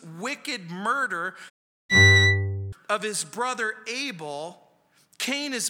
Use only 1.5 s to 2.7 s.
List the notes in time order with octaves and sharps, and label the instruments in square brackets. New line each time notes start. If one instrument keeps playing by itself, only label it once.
[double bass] G2 [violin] B6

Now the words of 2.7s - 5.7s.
of his brother Abel Cain is,